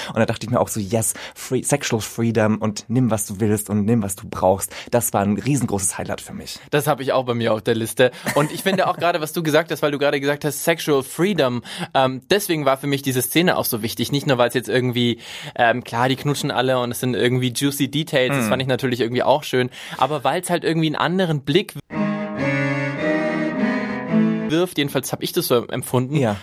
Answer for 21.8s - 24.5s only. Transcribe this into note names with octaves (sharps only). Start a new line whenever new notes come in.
D#3 G#3
C#3 D4 C#5
E3 F3 G3 A#3 D#4
C3 G#3 A#3 B3
E3 A3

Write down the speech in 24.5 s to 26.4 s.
wirft, jedenfalls habe ich das so empfunden, ja.